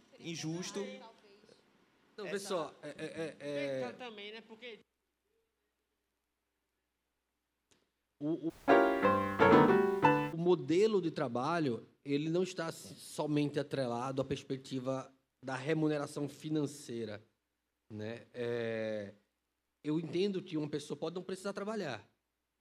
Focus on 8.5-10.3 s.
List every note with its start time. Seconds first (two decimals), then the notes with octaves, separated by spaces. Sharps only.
8.68 C#4 E4 F4 G4 A#4 C#5
9.02 G2 C5
9.39 C2 F#2 A4 A#4 C#5
9.51 D3 D#3 F#3 A3 B3
9.68 G3 F#4
10.02 D3 B4 A5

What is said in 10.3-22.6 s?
o, modelo de trabalho ele não está somente atrelado à perspectiva da remuneração financeira, né? É, eu entendo que uma pessoa pode não precisar trabalhar,